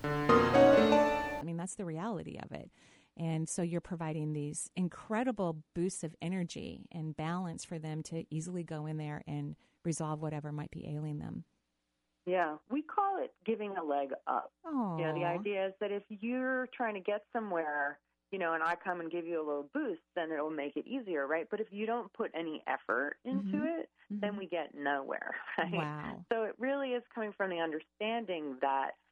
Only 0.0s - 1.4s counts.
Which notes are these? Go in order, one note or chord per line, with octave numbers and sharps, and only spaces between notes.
D3
F2 B2 A#3 A#4 C6 D#6
C#4 D#4 C#5 F#5
A3 D4
D5 A5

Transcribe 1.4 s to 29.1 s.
I mean, that's the reality of it. And so you're providing these incredible boosts of energy and balance for them to easily go in there and resolve whatever might be ailing them. Yeah, we call it giving a leg up. Oh, You know, the idea is that if you're trying to get somewhere, you know, and I come and give you a little boost, then it'll make it easier, right? But if you don't put any effort into mm-hmm. it, then mm-hmm. we get nowhere, right? Wow. So it really is coming from the understanding that,